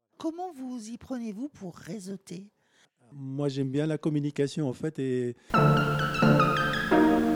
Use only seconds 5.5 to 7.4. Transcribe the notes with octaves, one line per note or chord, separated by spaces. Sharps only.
D3 F3 A3 E6
F6
F#6
E6
D3 F3 A3 F6
D#6
G6
G#6
F#3 A#3 D#4